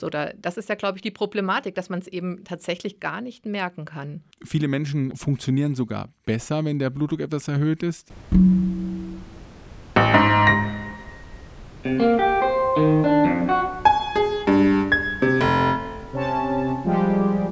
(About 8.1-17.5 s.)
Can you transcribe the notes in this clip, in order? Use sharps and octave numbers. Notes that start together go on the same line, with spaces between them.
F#3 E4
A1
G#2
A#6
C3
A#3
G4
C5
D#3
D4
F2
F#4
G#5
G#4
G2
G#6
C3
F1
C3 C#4 A5
F3 G3 G#3 G4